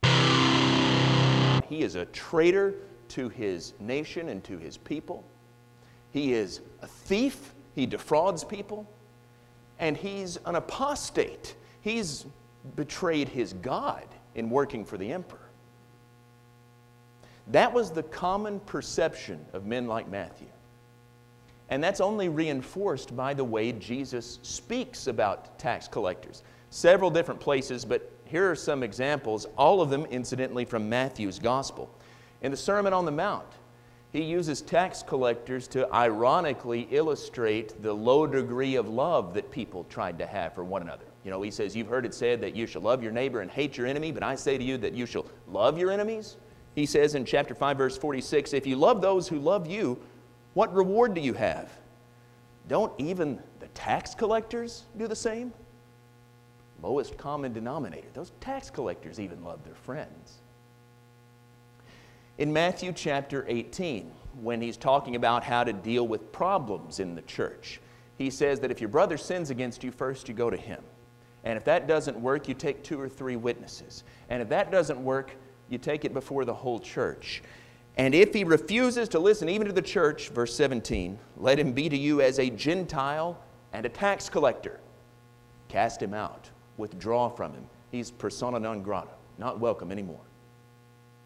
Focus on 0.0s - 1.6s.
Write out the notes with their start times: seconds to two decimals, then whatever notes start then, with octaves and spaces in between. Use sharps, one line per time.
0.04 C3 E3